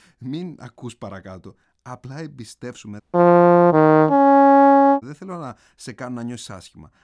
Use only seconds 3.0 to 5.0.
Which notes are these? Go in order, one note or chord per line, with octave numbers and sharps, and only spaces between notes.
F3
D#3
C#4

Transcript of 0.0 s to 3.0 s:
Μην ακούς παρακάτω. Απλά εμπιστεύσουμε.